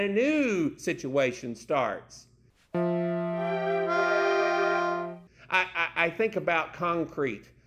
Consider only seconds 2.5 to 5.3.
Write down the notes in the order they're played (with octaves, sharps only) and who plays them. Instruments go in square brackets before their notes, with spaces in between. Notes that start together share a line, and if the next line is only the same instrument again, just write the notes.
[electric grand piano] F3 [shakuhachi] E5
[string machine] G4 G5
[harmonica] F4 [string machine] G4 D#5 G5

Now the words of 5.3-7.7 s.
I, I, I think about concrete.